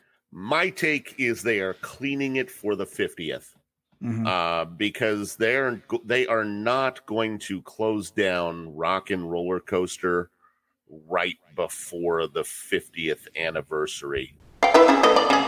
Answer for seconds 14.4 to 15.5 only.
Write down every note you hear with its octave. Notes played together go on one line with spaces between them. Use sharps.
F5 G5
E4 B4 E5
C#4 E4 G#4
A3 B4 D#5
D5
C#3 G#4